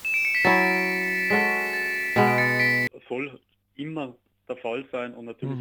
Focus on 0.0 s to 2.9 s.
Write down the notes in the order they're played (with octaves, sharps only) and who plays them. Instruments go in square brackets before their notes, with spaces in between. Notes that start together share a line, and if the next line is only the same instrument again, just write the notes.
[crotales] E7
D7
C#7
B6
[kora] F#3 C#4 E4 [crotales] A6
[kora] G#3 C#4 F#4 A4 [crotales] B6
[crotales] A6
[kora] B2 G#3 B3 [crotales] B6
[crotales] D7
A6 C#7
B6 D7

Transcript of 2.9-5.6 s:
soll immer der Fall sein und natürlich Mhm.